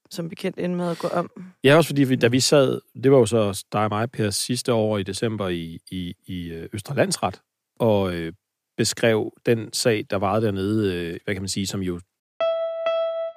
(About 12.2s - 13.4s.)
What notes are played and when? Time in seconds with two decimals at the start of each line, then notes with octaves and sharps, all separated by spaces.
12.40 E5
12.86 E5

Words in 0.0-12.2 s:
som bekendt endte med at gå om. Ja, også fordi, vi- da vi sad, det var jo så dig og mig, Per, sidste år i december i, i, i øh, Østre Landsret, og øh, beskrev den sag, der var dernede, øh, hvad kan man sige, som jo